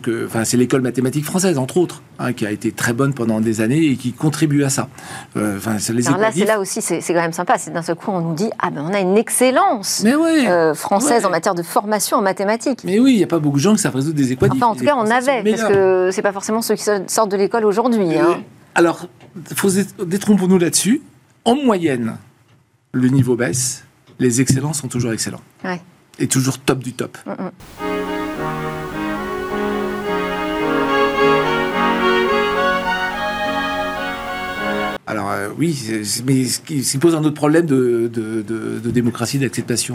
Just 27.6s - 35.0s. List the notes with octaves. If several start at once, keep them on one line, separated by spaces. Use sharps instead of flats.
F#3 C#4 D#4 G#4
D#4 G#4
D#3 A#3 C#4 F#4
F#4
D#3 G#3 C#4 D#4
F#4
D#3 G#3 C#4
F#3 C#4 D#4 G#4
D#3 A#3 C#4
G#4 C#5
D#3 A#3 C#4 G#4 C#5
F#4 A#4
F#3 A#3 C#4 D#4 G#4
F#4 A#4
F#3 A#3 C#4 G#4 C#5
C#5 F#5
F#3 A#3 C#4 F#5 A#5
D#5 G#5
F#3 A#3 C#4
F#3 A#3 C#4 C#5 F#5
C#5 F#5
D#3 G#3 C#4